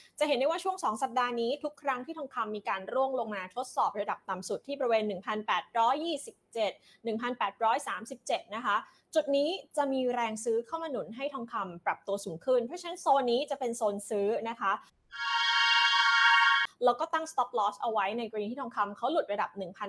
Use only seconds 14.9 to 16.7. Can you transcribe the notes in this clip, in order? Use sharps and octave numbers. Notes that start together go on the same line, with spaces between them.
A#5 C#6 F6 G6 G#6